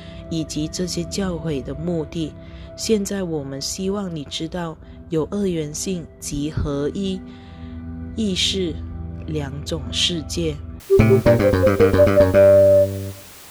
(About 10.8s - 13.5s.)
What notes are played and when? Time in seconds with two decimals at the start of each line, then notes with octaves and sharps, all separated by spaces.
10.90 G4
10.99 A2 C3
11.09 G4
11.26 G2 A#2 D5
11.39 G2 C5
11.53 F#2
11.62 C5
11.66 G2
11.79 G2 A#4
11.93 F#2
11.98 D5
12.06 G2
12.16 D5
12.20 F#2
12.34 G2 D5